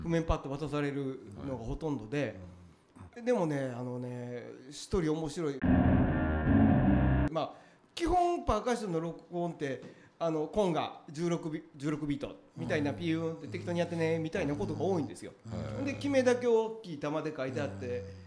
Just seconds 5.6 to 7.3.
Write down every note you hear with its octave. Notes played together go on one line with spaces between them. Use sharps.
E1 C#2 F#2 C4
D#2
G1 C#2 A3 C#4
F#1 C3 G3
C2 D4